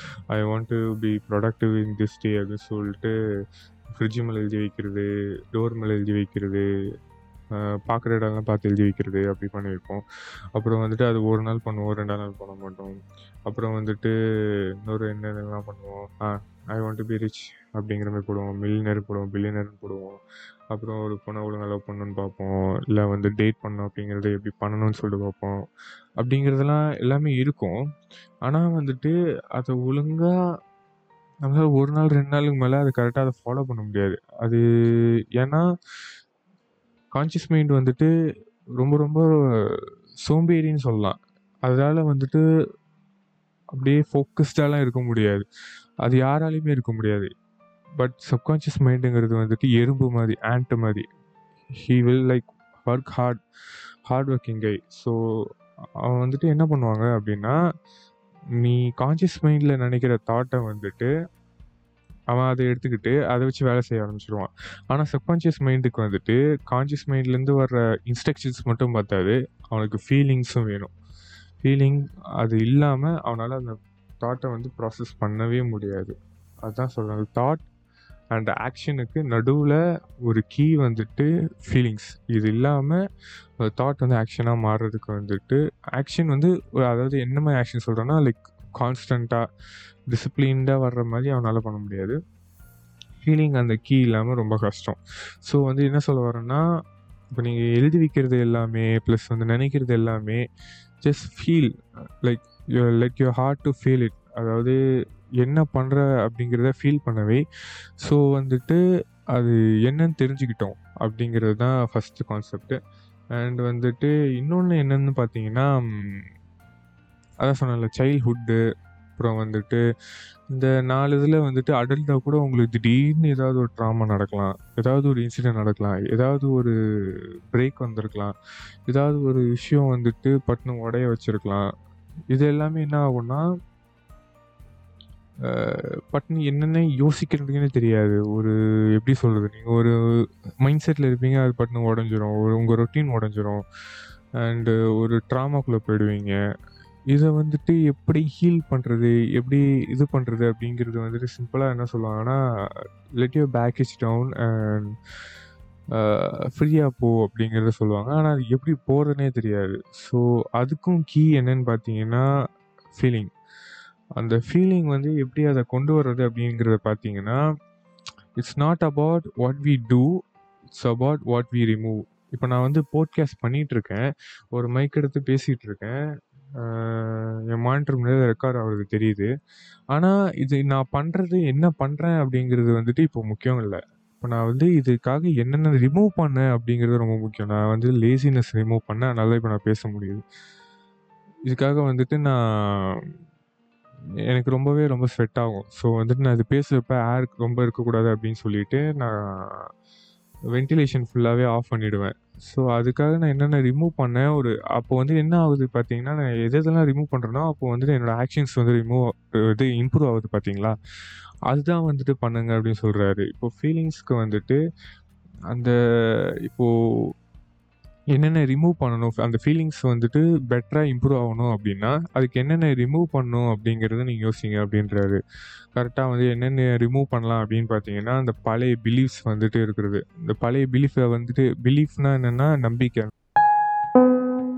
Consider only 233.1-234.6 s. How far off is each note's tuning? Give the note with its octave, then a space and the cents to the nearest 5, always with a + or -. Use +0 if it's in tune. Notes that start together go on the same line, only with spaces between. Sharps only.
G#5 +5
B3 +40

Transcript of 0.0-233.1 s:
I want to be productive in this day அப்படின்னு சொல்லிட்டு ஃப்ரிட்ஜு மேலே எழுதி வைக்கிறது டோர் மேலே எழுதி வைக்கிறது பார்க்குற இடம்லாம் பார்த்து எழுதி வைக்கிறது அப்படி பண்ணியிருக்கோம். அப்புறம் வந்துட்டு அது ஒரு நாள் பண்ணுவோம் ரெண்டாம் நாள் பண்ண மாட்டோம். அப்புறம் வந்துட்டு இன்னொரு என்னென்னலாம் பண்ணுவோம்? ஆ I want to be rich அப்படிங்கிற மாதிரி போடுவோம். மில்லினர் போடுவோம் பில்லியனர்னு போடுவோம். அப்புறம் ஒரு பொண்ணை ஒழுங்காக லவ் பண்ணணும்னு பார்ப்போம். இல்லை வந்து டேட் பண்ணணும் அப்படிங்கிறத எப்படி பண்ணணும்னு சொல்லிட்டு பார்ப்போம். அப்படிங்கிறதெல்லாம் எல்லாமே இருக்கும். ஆனால் வந்துட்டு அதை ஒழுங்காக நம்மளால் ஒரு நாள் ரெண்டு நாளுக்கு மேலே அது கரெக்டாக அதை ஃபாலோ பண்ண முடியாது. அது ஏன்னா கான்சியஸ் மைண்ட் வந்துட்டு ரொம்ப ரொம்ப சோம்பேறின்னு சொல்லலாம். அதனால் வந்துட்டு அப்படியே ஃபோக்கஸ்டாலாம் இருக்க முடியாது. அது யாராலையுமே இருக்க முடியாது. பட் சப்கான்ஷியஸ் மைண்டுங்கிறது வந்துட்டு எறும்பு மாதிரி ஆண்ட் மாதிரி. He will like work hard hard working guy so அவன் வந்துட்டு என்ன பண்ணுவாங்க அப்படின்னா நீ கான்ஷியஸ் மைண்டில் நினைக்கிற தாட்டை வந்துட்டு அவன் அதை எடுத்துக்கிட்டு அதை வச்சு வேலை செய்ய ஆரம்பிச்சிருவான். ஆனால் சப்கான்ஷியஸ் மைண்டுக்கு வந்துட்டு கான்ஷியஸ் மைண்ட்லேருந்து வர்ற இன்ஸ்ட்ரக்ஷன்ஸ் மட்டும் பார்த்தாது அவனுக்கு ஃபீலிங்ஸும் வேணும். ஃபீலிங் அது இல்லாமல் அவனால் அந்த தாட்டை வந்து ப்ராசஸ் பண்ணவே முடியாது. அதுதான் சொல்கிறாங்க தாட் அண்ட் ஆக்ஷனுக்கு நடுவில் ஒரு கீ வந்துட்டு ஃபீலிங்ஸ் இது இல்லாமல் தாட் வந்து ஆக்ஷனாக மாறுறதுக்கு வந்துட்டு ஆக்ஷன் வந்து அதாவது என்ன மாதிரி ஆக்ஷன் சொல்கிறேன்னா லைக் கான்ஸ்டண்ட்டாக டிசிப்ளின்டாக வர்ற மாதிரி அவனால் பண்ண முடியாது. ஃபீலிங் அந்த கீ இல்லாமல் ரொம்ப கஷ்டம். ஸோ வந்து என்ன சொல்ல வரேன்னா இப்போ நீங்கள் எழுதி வைக்கிறது எல்லாமே ப்ளஸ் வந்து நினைக்கிறது எல்லாமே just feel like let your heart to feel it அதாவது என்ன பண்ணுற அப்படிங்கிறத ஃபீல் பண்ணவே. ஸோ வந்துட்டு அது என்னன்னு தெரிஞ்சுக்கிட்டோம் அப்படிங்கிறது தான் ஃபஸ்ட்டு கான்செப்ட்டு அண்ட் வந்துட்டு இன்னொன்று என்னன்னு பார்த்தீங்கன்னா அதான் சொன்னல சைல்ட்ஹுட்டு அப்புறம் வந்துட்டு இந்த நாலு இதில் வந்துட்டு அடல்ட்டாக கூட உங்களுக்கு திடீர்னு ஏதாவது ஒரு ட்ராமா நடக்கலாம். ஏதாவது ஒரு இன்சிடென்ட் நடக்கலாம். ஏதாவது ஒரு பிரேக் வந்திருக்கலாம். ஏதாவது ஒரு விஷயம் வந்துட்டு பட்டுன்னு உடைய வச்சிருக்கலாம். இது எல்லாமே என்ன ஆகும்னா பட்னி என்னென்ன யோசிக்கிறதுக்குன்னு தெரியாது. ஒரு எப்படி சொல்கிறது நீங்கள் ஒரு மைண்ட் செட்டில் இருப்பீங்க அது பட்னு உடஞ்சிரும். ஒரு உங்கள் ரொட்டீன் உடஞ்சிரும். அண்டு ஒரு ட்ராமாக்குள்ளே போயிடுவீங்க. இதை வந்துட்டு எப்படி ஹீல் பண்ணுறது எப்படி இது பண்ணுறது அப்படிங்கிறது வந்துட்டு சிம்பிளாக என்ன சொல்லுவாங்கன்னா let you pack is down and ஃப்ரீயாக போ அப்படிங்கிறத சொல்லுவாங்க. ஆனால் அது எப்படி போகிறதுனே தெரியாது. ஸோ அதுக்கும் கீ என்னன்னு பார்த்தீங்கன்னா ஃபீலிங் அந்த ஃபீலிங் வந்து எப்படி அதை கொண்டு வர்றது அப்படிங்கிறத பார்த்தீங்கன்னா it's not about what we do it's about what we remove இப்போ நான் வந்து போட்காஸ்ட் பண்ணிகிட்ருக்கேன் இருக்கேன். ஒரு மைக் எடுத்து பேசிகிட்டு இருக்கேன். என் மானிட்டர் முன்னாடி ரெக்கார்ட் ஆகுறது தெரியுது. ஆனால் இது நான் பண்ணுறது என்ன பண்ணுறேன் அப்படிங்கிறது வந்துட்டு இப்போ முக்கியம் இல்லை. இப்போ நான் வந்து இதுக்காக என்னென்ன ரிமூவ் பண்ணேன் அப்படிங்கிறது ரொம்ப முக்கியம். நான் வந்து லேசினஸ் ரிமூவ் பண்ணேன். அதனால இப்போ நான் பேச முடியுது. இதுக்காக வந்துட்டு நான் எனக்கு ரொம்பவே ரொம்ப ஸ்வெட் ஆகும். ஸோ வந்துட்டு நான் இது பேசுகிறப்ப ஏர் ரொம்ப இருக்கக்கூடாது அப்படின்னு சொல்லிட்டு நான் வென்டிலேஷன் ஃபுல்லாகவே ஆஃப் பண்ணிவிடுவேன் ஸோ அதுக்காக நான் என்னென்ன ரிமூவ் பண்ணேன் ஒரு அப்போ வந்து என்ன ஆகுது பார்த்தீங்கன்னா நான் எது எதெல்லாம் ரிமூவ் பண்ணுறேனோ அப்போ வந்துட்டு என்னோடய ஆக்ஷன்ஸ் வந்து ரிமூவ் இது இம்ப்ரூவ் ஆகுது பார்த்தீங்களா? அதுதான் வந்துட்டு பண்ணுங்க அப்படின்னு சொல்கிறாரு இப்போ ஃபீலிங்ஸ்க்கு வந்துட்டு அந்த இப்போது என்னென்ன ரிமூவ் பண்ணணும்? அந்த ஃபீலிங்ஸ் வந்துட்டு பெட்டராக இம்ப்ரூவ் ஆகணும் அப்படின்னா அதுக்கு என்னென்ன ரிமூவ் பண்ணணும் அப்படிங்கிறத நீங்கள் யோசிங்க அப்படின்றாரு. கரெக்டாக வந்து என்னென்ன ரிமூவ் பண்ணலாம் அப்படின்னு பார்த்தீங்கன்னா அந்த பழைய பிலீஃப்ஸ் வந்துட்டு இருக்கிறது இந்த பழைய பிலீஃபை வந்துட்டு பிலீஃப்னா என்னென்னா நம்பிக்கை.